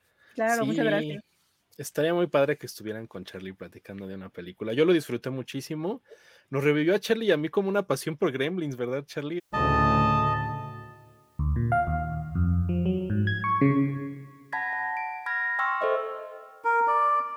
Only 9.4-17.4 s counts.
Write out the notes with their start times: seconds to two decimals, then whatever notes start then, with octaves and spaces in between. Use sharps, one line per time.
9.53 D2 A2 C#3 D#5 A5
11.39 D2
11.56 A#2
11.72 F5
11.87 D#2
12.35 F2
12.69 F3
12.86 F#3
13.10 G#2
13.27 G#6
13.44 C#6
13.61 C#3
14.52 F#5 A5 B5 G#6 A#6 B6
14.73 F#5
14.97 D7
15.26 B5 F6 G#6 A#6
15.59 G5 C6 C#6 E6 F6
15.81 A4 C5 D#5 E5
16.64 A#4
16.87 D5